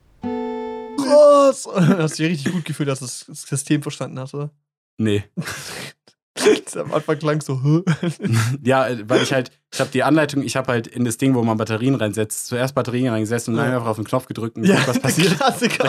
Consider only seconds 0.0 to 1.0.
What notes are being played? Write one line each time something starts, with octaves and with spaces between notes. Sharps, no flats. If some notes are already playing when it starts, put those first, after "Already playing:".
B3 A4